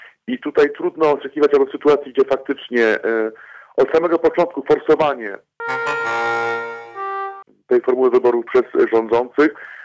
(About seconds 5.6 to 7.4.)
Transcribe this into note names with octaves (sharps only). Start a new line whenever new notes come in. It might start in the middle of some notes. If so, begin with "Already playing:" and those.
Already playing: A#4
C3
D3
A#2
G4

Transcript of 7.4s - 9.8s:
tej formuły wyborów przez rządzących